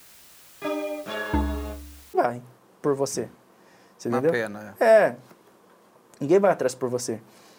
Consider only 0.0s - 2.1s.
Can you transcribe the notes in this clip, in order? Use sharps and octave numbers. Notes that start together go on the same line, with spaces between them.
D4 G4
G#2 G#3 C#5
C#2 D4